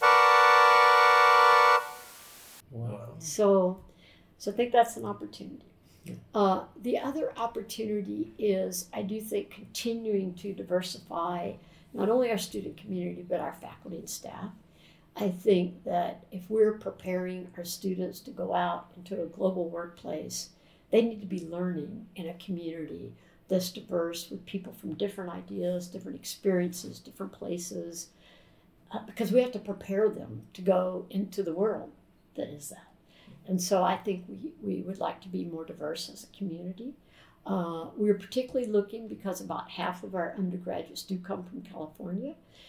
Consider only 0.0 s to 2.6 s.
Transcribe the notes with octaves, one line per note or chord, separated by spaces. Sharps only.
A#4 B4 D5 F#5 A5 C#6